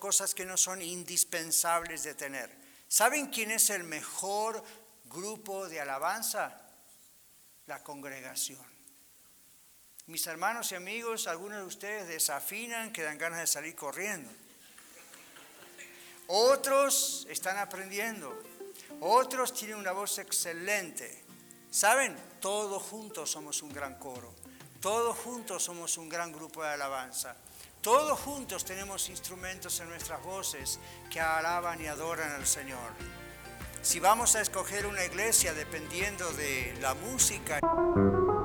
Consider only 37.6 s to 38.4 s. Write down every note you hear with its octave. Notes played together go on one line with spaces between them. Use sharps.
E4
F4
G2
F#4
G#4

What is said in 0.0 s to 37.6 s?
cosas que no son indispensables de tener. ¿Saben quién es el mejor grupo de alabanza? La congregación. Mis hermanos y amigos, algunos de ustedes desafinan que dan ganas de salir corriendo. Otros están aprendiendo. Otros tienen una voz excelente. ¿Saben? Todos juntos somos un gran coro. Todos juntos somos un gran grupo de alabanza. Todos juntos tenemos instrumentos en nuestras voces que alaban y adoran al Señor. Si vamos a escoger una iglesia dependiendo de la música,